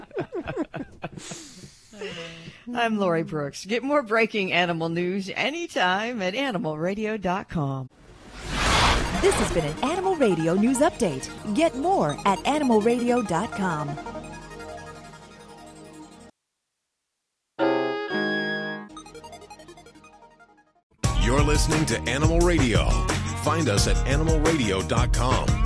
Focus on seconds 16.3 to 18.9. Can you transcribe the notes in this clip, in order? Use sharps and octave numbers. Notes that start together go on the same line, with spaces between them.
C3 E4 G#4 C#5 F#5 A5 F6
D#3 G#3 D#4 F#4 G#6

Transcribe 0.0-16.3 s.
I'm Lori Brooks. Get more breaking animal news anytime at animalradio.com. This has been an Animal Radio News Update. Get more at animalradio.com.